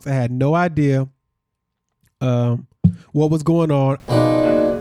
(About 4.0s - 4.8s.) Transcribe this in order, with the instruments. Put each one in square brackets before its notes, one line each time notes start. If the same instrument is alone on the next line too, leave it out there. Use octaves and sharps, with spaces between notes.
[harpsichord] C#2 F3 D4 [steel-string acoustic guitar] B2 D#4
[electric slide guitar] A#3 F#4 G#4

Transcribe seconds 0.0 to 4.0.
I had no idea um, what was going on.